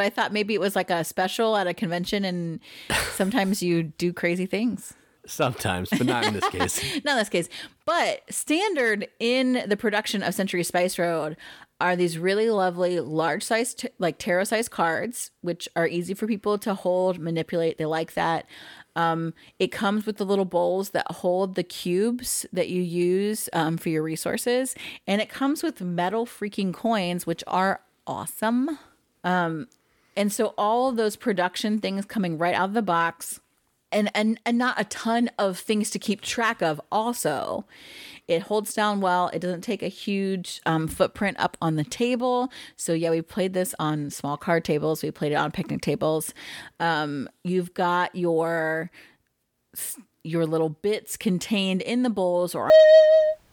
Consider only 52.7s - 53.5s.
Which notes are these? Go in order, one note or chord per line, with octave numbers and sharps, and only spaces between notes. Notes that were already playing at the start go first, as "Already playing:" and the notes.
Already playing: D#5